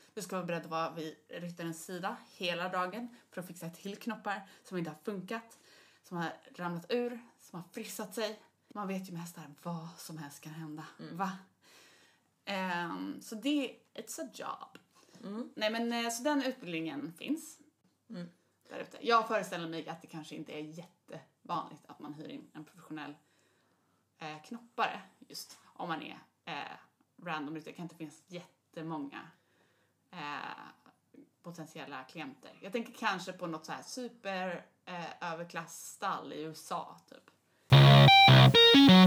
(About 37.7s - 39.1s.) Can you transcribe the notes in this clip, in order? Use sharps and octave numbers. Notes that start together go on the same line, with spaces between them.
C#2
G5
C2
A#4
C#4
F#3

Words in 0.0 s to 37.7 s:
Du ska vara beredd att vara vid ryttarens sida hela dagen för att fixa till knoppar som inte har funkat, som har ramlat ur, som har frissat sig. Man vet ju med hästar vad som helst kan hända. Va? Ehm, så det, it's a job. Nej men eh, så den utbildningen finns. Där ute. Jag föreställer mig att det kanske inte är jättevanligt att man hyr in en professionell eh, knoppare just om man är eh, random ute. Det kan inte finnas jättemånga eh, potentiella klienter. Jag tänker kanske på något så här super eh, överklassstall i USA typ.